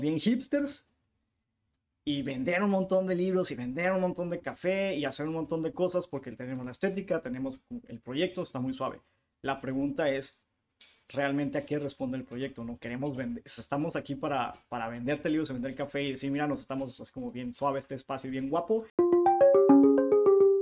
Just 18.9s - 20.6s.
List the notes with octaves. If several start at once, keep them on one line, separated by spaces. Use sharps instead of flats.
F4
F4
G5
C#5
G4
C#4
G#4
C5
G#4
G4
G4